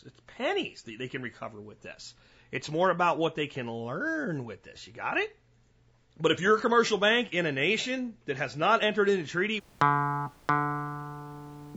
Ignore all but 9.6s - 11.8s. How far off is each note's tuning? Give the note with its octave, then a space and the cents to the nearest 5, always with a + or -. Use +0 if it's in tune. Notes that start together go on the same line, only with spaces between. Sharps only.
D3 -40
D3 -10